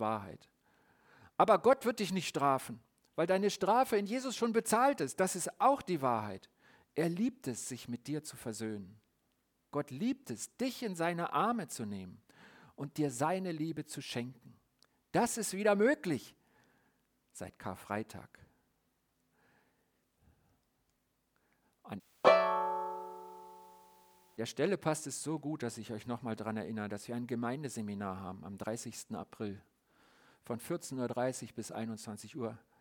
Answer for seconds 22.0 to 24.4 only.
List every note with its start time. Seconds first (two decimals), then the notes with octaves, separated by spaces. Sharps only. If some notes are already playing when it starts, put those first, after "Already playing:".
22.25 F#3 A4 C#5 D5 E5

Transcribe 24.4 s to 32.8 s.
der Stelle passt es so gut, dass ich euch nochmal daran erinnere, dass wir ein Gemeindeseminar haben am 30. April. Von 14.30 Uhr bis 21 Uhr